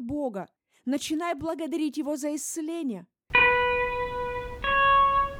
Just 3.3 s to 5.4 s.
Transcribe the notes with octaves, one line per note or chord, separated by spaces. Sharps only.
B4
C#5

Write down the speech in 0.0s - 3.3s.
Бога. Начинай благодарить Его за исцеление.